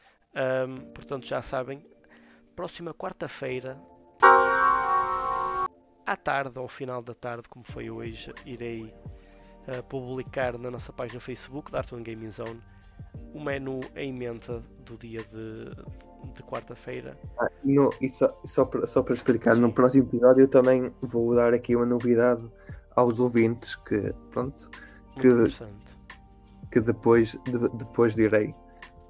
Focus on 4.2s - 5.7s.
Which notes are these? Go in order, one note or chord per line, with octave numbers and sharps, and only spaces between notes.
C4 F#4 A#4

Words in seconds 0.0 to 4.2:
Um, portanto, já sabem, próxima quarta-feira,